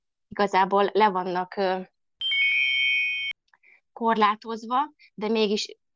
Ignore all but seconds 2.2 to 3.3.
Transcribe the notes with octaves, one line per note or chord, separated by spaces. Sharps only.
G7
C#7
D#7
D7